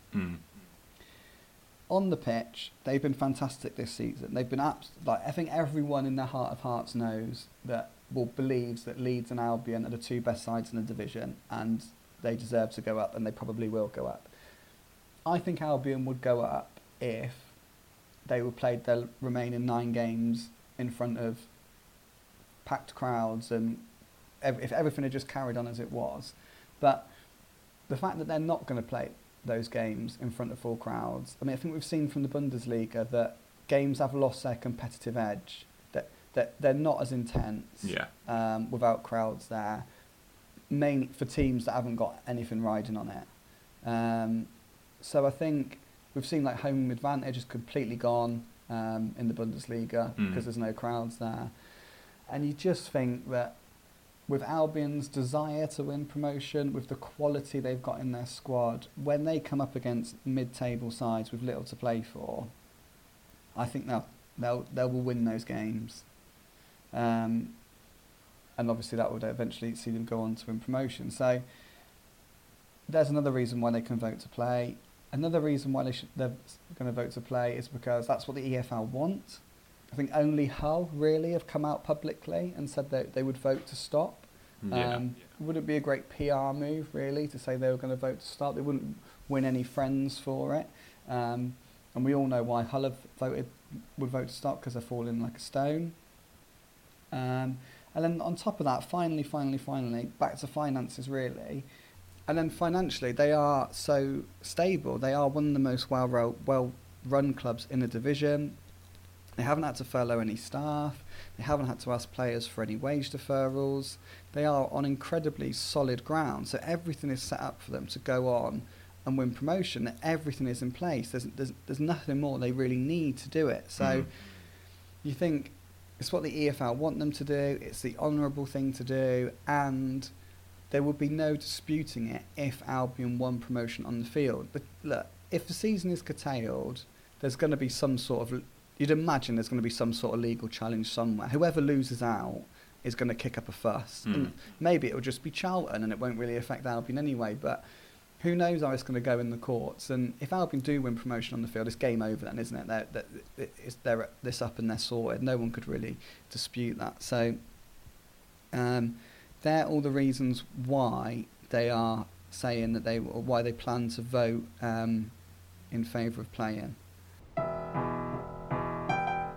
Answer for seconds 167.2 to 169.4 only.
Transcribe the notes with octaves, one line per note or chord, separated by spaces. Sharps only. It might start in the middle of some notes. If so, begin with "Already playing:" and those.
E1 E5
E2 B2
E1
E2 B2
E1 G5
G5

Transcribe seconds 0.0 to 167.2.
Mm. On the pitch, they've been fantastic this season. They've been abs- like I think everyone in their heart of hearts knows that well believes that Leeds and Albion are the two best sides in the division, and they deserve to go up, and they probably will go up. I think Albion would go up if they were played their remaining nine games in front of packed crowds and ev- if everything had just carried on as it was. But the fact that they're not going to play those games in front of full crowds, I mean, I think we've seen from the Bundesliga that games have lost their competitive edge. That that they're not as intense Yeah. um, without crowds there. Mainly for teams that haven't got anything riding on it. Um, so I think we've seen like home advantage is completely gone um, in the Bundesliga Mm. because there's no crowds there, and you just think that with Albion's desire to win promotion, with the quality they've got in their squad, when they come up against mid-table sides with little to play for, I think they'll they'll they will win those games. Um, and obviously that would eventually see them go on to win promotion. So there's another reason why they can vote to play. Another reason why they should, they're going to vote to play is because that's what the EFL want. I think only Hull really have come out publicly and said that they would vote to stop. Yeah. Um, would it be a great PR move, really, to say they were going to vote to stop? They wouldn't win any friends for it. Um, and we all know why Hull have voted, would vote to stop because they're falling like a stone. Um, and then on top of that, finally, finally, finally, back to finances, really. And then financially, they are so stable. They are one of the most well well run clubs in the division. They haven't had to furlough any staff. They haven't had to ask players for any wage deferrals. They are on incredibly solid ground. So everything is set up for them to go on and win promotion. Everything is in place. There's, there's, there's nothing more they really need to do it. So Mhm. you think it's what the EFL want them to do, it's the honourable thing to do, and there would be no disputing it if Albion won promotion on the field. But look, if the season is curtailed, there's going to be some sort of you'd imagine there's going to be some sort of legal challenge somewhere. Whoever loses out is going to kick up a fuss. Mm. And maybe it'll just be Charlton and it won't really affect Albion anyway, but who knows how it's going to go in the courts. And if Albion do win promotion on the field, it's game over then, isn't it? They're, they're, they're this up and they're sorted. No one could really dispute that. So um, they're all the reasons why they are saying that they, why they plan to vote um, in favour of playing.